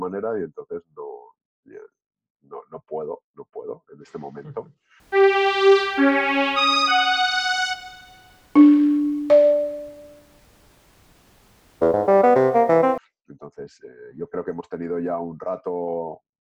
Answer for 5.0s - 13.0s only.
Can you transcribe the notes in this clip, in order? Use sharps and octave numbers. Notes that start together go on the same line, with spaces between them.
G4
C#4
D#6
F#5
D4
D5
E2
G#2
G3
B3
C3
A#3
E3
C4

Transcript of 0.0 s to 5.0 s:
manera y entonces no, no, no puedo, no puedo en este momento.